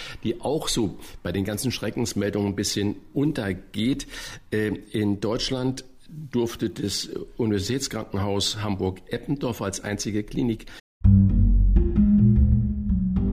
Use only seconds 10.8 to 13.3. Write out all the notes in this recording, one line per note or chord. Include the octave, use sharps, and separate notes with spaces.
G2
F#1
F4
G#3
A#2
D2
G#3
F#3
G1